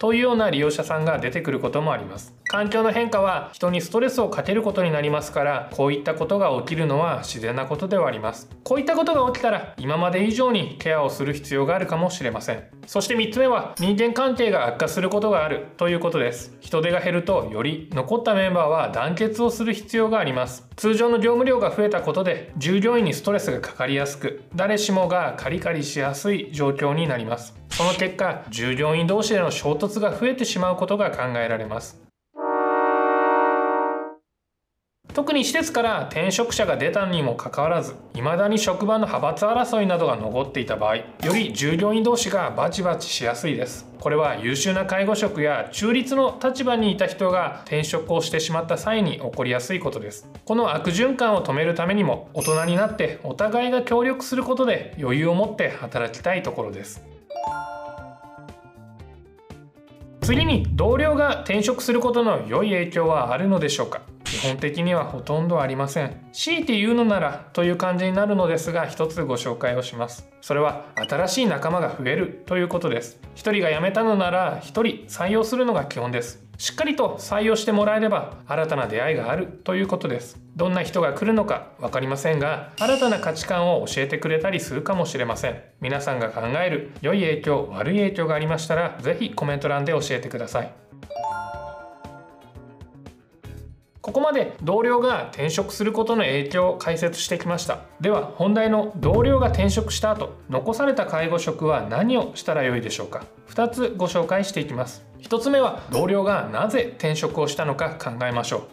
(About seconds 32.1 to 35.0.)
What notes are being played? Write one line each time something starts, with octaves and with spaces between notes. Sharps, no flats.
D4 D#4 F#4 A#4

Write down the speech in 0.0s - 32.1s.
というような利用者さんが出てくることもあります。環境の変化は人にストレスをかけることになりますからこういったことが起きるのは自然なことではあります。こういったことが起きたら今まで以上にケアをする必要があるかもしれません。そして3つ目は人間関係が悪化することがある。ということです。人手が減るとより残ったメンバーは団結をする必要があります。通常の業務量が増えたことで従業員にストレスがかかりやすく誰しもがカリカリしやすい状況になります。その結果従業員同士での衝突が増えてしまうことが考えられます。